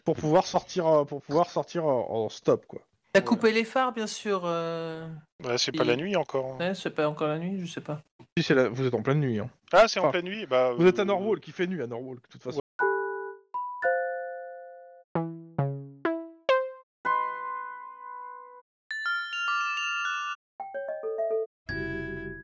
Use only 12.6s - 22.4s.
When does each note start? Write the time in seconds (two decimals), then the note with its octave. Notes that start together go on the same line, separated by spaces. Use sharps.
12.79 G4 A4 G#5 B5 F#6
13.54 B5
13.82 C5 F5 F#6 A6
15.15 E3
15.59 C#3
16.05 E4
16.49 C5
17.05 B4 C6
18.91 A6
19.06 F6
19.33 F7
19.48 D6
19.61 E7
19.77 F7
20.05 F#6
20.60 G5
20.74 C#5
20.88 D#5
21.03 A4
21.18 E5
21.31 A4
21.69 F1 C#3 G3 E4 F#4 G4 G#6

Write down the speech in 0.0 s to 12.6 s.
pour pouvoir sortir, euh, pour pouvoir sortir euh, en stop quoi. T'as coupé les phares, bien sûr. Euh... Ouais, c'est pas Il- la nuit encore. Ouais, c'est pas encore la nuit, je sais pas. Si c'est la- vous êtes en pleine nuit. Hein. Ah, c'est en pleine nuit. Bah, Vous êtes à euh, Norwalk, qui fait nuit à Norwalk de toute façon.